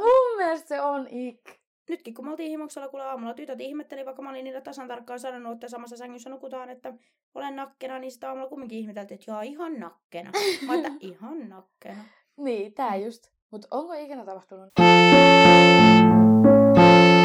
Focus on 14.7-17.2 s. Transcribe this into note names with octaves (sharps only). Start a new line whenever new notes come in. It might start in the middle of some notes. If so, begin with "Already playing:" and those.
F3 A4
C#4
F3
A2
A2
C#4
F3 A4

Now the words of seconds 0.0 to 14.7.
Mun mielestä se on ik. Nytkin kun me oltiin himoksella kuule aamulla, tytöt ihmetteli, vaikka mä olin niille tasan tarkkaan sanonut, että samassa sängyssä nukutaan, että olen nakkena, niin sitä aamulla kumminkin ihmeteltiin, että joo, ihan nakkena. Mä että ihan nakkena. Niin, tää just. Mut onko ikinä tapahtunut